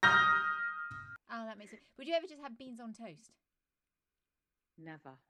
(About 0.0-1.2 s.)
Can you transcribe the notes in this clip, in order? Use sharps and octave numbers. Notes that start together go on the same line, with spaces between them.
D#6 F6 G6 A#6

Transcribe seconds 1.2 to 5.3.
Oh, that makes sense. Would you ever just have beans on toast? Never.